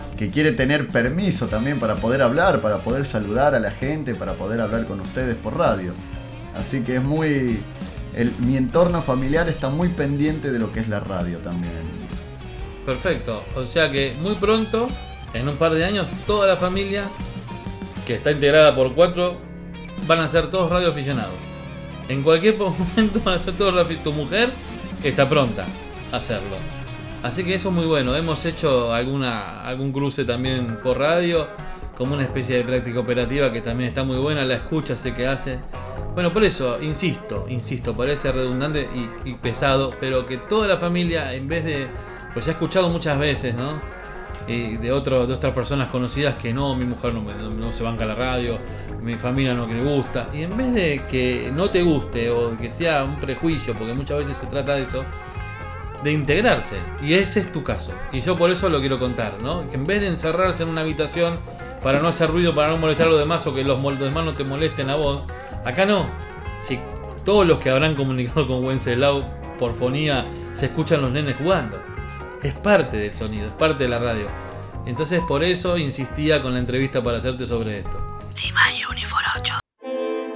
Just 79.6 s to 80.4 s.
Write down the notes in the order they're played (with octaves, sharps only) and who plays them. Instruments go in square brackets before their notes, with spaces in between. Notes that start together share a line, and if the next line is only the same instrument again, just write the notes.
[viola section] B3 E4 A4 C5 [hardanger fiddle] C4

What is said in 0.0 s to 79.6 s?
que quiere tener permiso también para poder hablar, para poder saludar a la gente, para poder hablar con ustedes por radio. Así que es muy... mi entorno familiar está muy pendiente de lo que es la radio también. Perfecto. O sea que muy pronto, en un par de años, toda la familia, que está integrada por cuatro, van a ser todos radioaficionados. En cualquier momento van a ser todos radioaficionados. Tu mujer está pronta a hacerlo. Así que eso es muy bueno. Hemos hecho alguna, algún cruce también por radio, como una especie de práctica operativa que también está muy buena. La escucha sé que hace. Bueno, por eso, insisto, insisto, parece redundante y, pesado, pero que toda la familia, en vez de. Pues he escuchado muchas veces, ¿no? Y de, otro, de otras personas conocidas que no, mi mujer no, se banca la radio, mi familia no que le gusta. Y en vez de que no te guste o que sea un prejuicio, porque muchas veces se trata de eso, de integrarse. Y ese es tu caso. Y yo por eso lo quiero contar, ¿no? Que en vez de encerrarse en una habitación para no hacer ruido, para no molestar a los demás o que los, demás no te molesten a vos, acá no. Si todos los que habrán comunicado con Wenceslao por fonía se escuchan los nenes jugando. Es parte del sonido, es parte de la radio. Entonces por eso insistía con la entrevista para hacerte sobre esto.